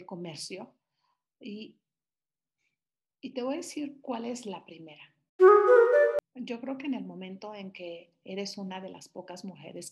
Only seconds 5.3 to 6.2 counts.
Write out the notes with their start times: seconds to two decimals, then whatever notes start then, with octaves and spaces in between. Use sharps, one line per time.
5.40 F#4
5.48 G#4
5.68 B4
5.77 A#4
5.92 D5